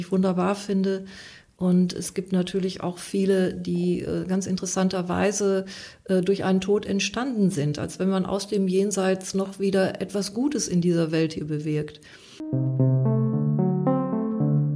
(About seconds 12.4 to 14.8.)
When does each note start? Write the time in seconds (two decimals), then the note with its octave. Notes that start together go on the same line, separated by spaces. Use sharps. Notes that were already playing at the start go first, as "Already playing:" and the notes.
Already playing: D#4
12.53 C3
12.79 C3
13.05 A3
13.33 D3
13.59 F#3
13.87 C4
14.13 A3
14.40 D3